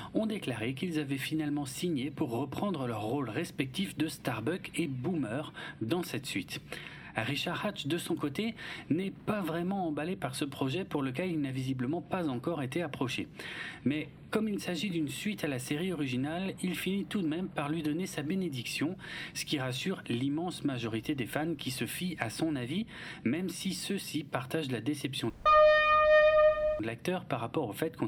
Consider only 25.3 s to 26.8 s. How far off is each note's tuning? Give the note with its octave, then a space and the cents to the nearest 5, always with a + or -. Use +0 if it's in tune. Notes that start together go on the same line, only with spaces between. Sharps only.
D#5 -30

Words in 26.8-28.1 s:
de l'acteur par rapport au fait qu'on